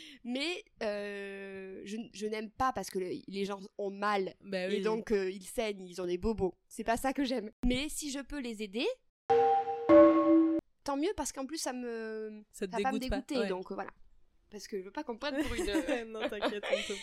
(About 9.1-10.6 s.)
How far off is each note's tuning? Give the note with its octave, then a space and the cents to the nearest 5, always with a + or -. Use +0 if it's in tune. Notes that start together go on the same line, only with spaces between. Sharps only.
A#4 +0 G5 +10
E4 -30 D5 +0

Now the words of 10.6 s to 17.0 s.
tant mieux parce qu'en plus ça me ça te ça va me pas. dégoûter Ouais. donc euh, voilà. Parce que je veux pas qu'on me prenne pour une euh, non, t'inquiète, on te